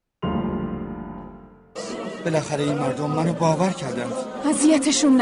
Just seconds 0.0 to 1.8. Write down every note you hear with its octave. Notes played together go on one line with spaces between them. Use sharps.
F#1 D2 F3 G3 C6 F7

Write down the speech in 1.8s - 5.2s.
بالاخره این مردم منو باور کردند اذیتشون